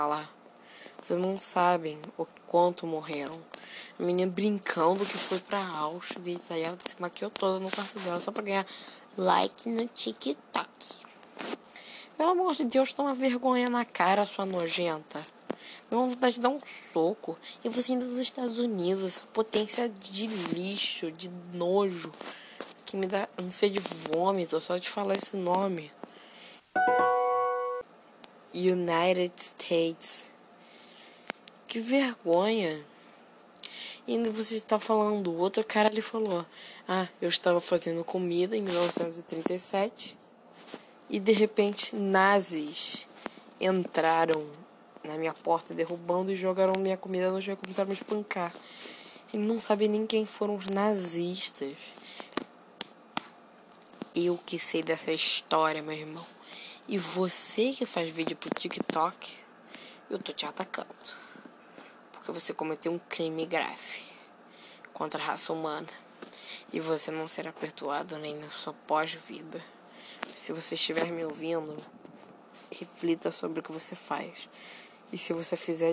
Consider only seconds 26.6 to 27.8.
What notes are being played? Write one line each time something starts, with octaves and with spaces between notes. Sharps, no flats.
F#5
B4
C#6